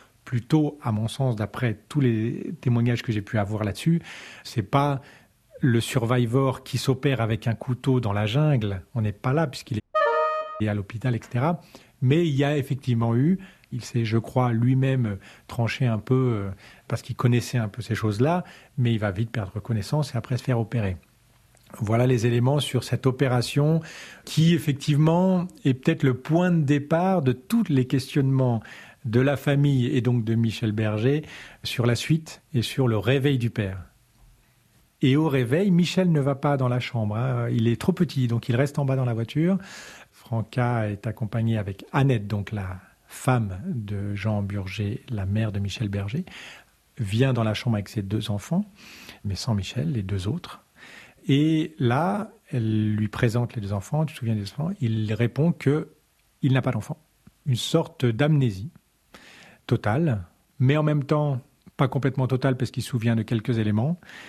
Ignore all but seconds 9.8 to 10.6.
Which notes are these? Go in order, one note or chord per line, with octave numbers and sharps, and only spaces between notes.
D#5
D5
A#4
D#5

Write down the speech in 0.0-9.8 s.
plutôt à mon sens d'après tous les témoignages que j'ai pu avoir là-dessus. C'est pas le survivor qui s'opère avec un couteau dans la jungle, on n'est pas là puisqu'il